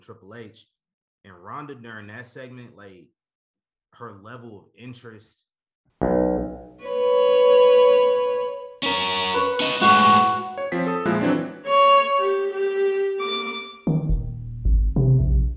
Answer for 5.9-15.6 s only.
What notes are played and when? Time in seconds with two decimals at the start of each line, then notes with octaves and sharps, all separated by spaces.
6.02 B1
6.84 B4 C#5
8.83 C#4 A#4
9.34 B4 C#5
9.60 C#4 D#5
9.81 A2 G#3 F#4
10.58 C#5
10.72 F3 C4 B6
10.87 A4 D#6
11.05 A#2 F3 G#3 E4 F#6
11.21 E3 F#3 C4 D4
11.66 C#5
12.19 G4
12.54 G4
13.20 D6
13.87 D#3
14.09 D#1
14.65 G#1
14.96 C3
15.20 A#1